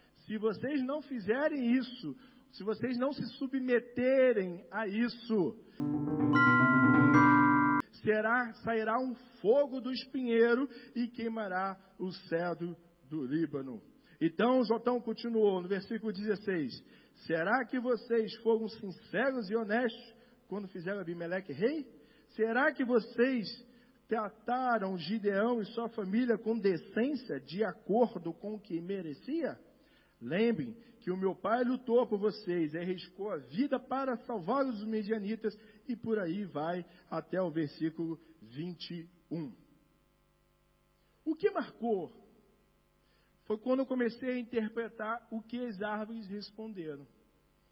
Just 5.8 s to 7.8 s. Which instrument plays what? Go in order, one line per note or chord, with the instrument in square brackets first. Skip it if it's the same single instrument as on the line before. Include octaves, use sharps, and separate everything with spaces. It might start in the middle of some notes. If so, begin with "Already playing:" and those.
Already playing: [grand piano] B2 D3
D3
D#3
B2 D3
[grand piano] B2 [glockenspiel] C6 F6 B6
[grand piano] B2
C3
C3
B2 D3
B2 D3
[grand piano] B2 D3 [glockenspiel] B5 D6 G6 C7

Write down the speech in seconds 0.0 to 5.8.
Se vocês não fizerem isso, se vocês não se submeterem a isso,